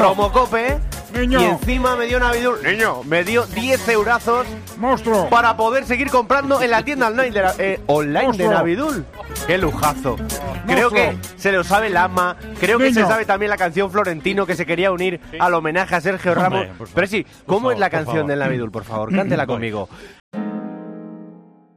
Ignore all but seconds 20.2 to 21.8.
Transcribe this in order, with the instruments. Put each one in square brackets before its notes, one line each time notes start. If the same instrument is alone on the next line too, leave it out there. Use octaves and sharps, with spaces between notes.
[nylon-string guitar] F3 G#3 A3 B3 C4 D#4